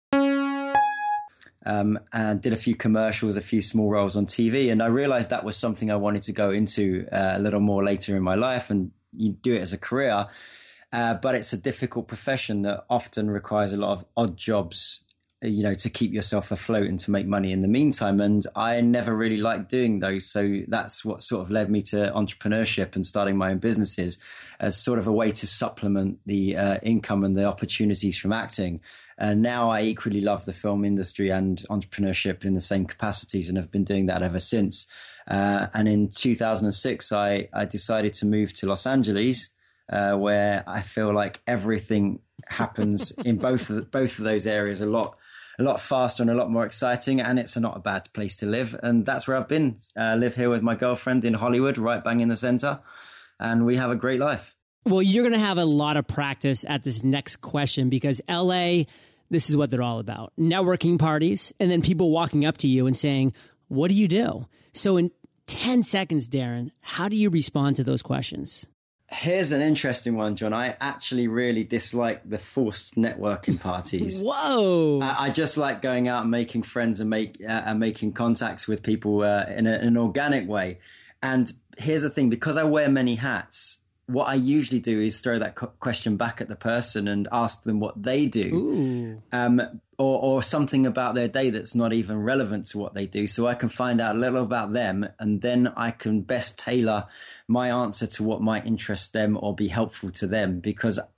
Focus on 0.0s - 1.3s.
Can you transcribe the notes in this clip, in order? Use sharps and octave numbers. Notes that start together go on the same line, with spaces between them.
C#4
G#5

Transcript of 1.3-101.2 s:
Um, and did a few commercials, a few small roles on TV, and I realized that was something I wanted to go into uh, a little more later in my life, and you do it as a career. Uh, but it's a difficult profession that often requires a lot of odd jobs you know, to keep yourself afloat and to make money in the meantime. And I never really liked doing those. So that's what sort of led me to entrepreneurship and starting my own businesses as sort of a way to supplement the uh, income and the opportunities from acting. And now I equally love the film industry and entrepreneurship in the same capacities and have been doing that ever since. Uh, and in 2006, I, I decided to move to Los Angeles. Uh, where I feel like everything happens in both of both of those areas a lot a lot faster and a lot more exciting. And it's not a bad place to live. And that's where I've been. Uh, live here with my girlfriend in Hollywood, right bang in the center. And we have a great life. Well, you're going to have a lot of practice at this next question because LA, this is what they're all about. Networking parties and then people walking up to you and saying, what do you do? So in 10 seconds, Darren, how do you respond to those questions? Here's an interesting one, John. I actually really dislike the forced networking parties. Whoa! I, I, just like going out and making friends and make uh, and making contacts with people uh, in, a, in an organic way. And here's the thing: because I wear many hats, what I usually do is throw that question back at the person and ask them what they do, um, or, or something about their day that's not even relevant to what they do. So I can find out a little about them and then I can best tailor my answer to what might interest them or be helpful to them because